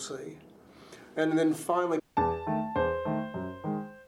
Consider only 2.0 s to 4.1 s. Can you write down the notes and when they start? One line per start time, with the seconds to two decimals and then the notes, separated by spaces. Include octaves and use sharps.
2.17 E2 A5
2.46 D#3 A3
2.76 E2 C5
3.05 D#3 A3
3.34 F#2
3.64 D#3 G#3